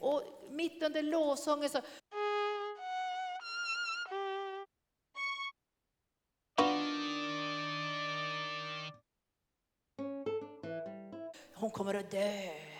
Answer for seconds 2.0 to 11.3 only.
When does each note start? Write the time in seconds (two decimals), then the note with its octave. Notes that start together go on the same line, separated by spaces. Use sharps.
2.14 G#4
2.80 F#5
3.42 F6
4.09 G4
5.16 C#6
6.58 D#3 B3 D4 F4 F#4 D5
9.99 C#4
10.26 A4
10.41 D4
10.63 E3
10.86 G3
11.12 E4